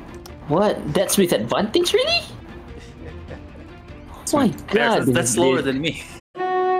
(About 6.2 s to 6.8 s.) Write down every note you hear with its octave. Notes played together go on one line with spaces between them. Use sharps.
F#4